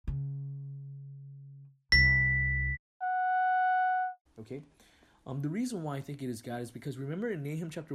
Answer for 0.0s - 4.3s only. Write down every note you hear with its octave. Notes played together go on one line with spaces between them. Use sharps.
C#3
C2 B6
F#5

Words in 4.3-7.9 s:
Okay. Um, the reason why I think it is God is because remember in Nahum chapter